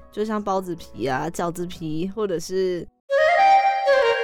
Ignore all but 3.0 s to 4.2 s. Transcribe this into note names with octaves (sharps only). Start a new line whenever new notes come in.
C#5
D#5
F5
G5
C#5
C5
A#4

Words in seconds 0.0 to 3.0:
就像包子皮啊、饺子皮，或者是